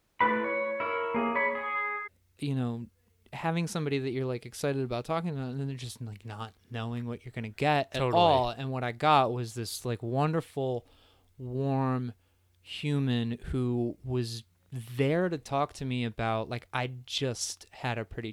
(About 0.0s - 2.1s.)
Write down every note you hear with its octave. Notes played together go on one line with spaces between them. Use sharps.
A3 E4 B4 B5
C#5
E4 A#4 C#5
A#3 G#4
C#5 B5
G#4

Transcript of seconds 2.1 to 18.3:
you know having somebody that you're like excited about talking about and then they're just like not knowing what you're gonna get at all. And what i got was this like wonderful warm human who was there to talk to me about like i just had a pretty